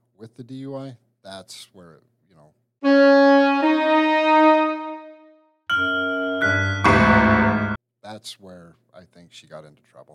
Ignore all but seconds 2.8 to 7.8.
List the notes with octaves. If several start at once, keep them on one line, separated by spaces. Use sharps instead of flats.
C#4
D#4
F#2 F6 F#7
G2 F6 F#6 B6
A1 D2 G#2 C3 C#6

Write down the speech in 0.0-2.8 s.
with the DUI, that's where it, you know